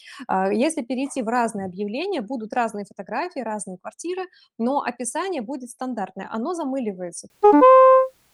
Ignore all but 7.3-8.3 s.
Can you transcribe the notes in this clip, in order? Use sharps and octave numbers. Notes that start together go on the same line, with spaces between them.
G#4
D4
C5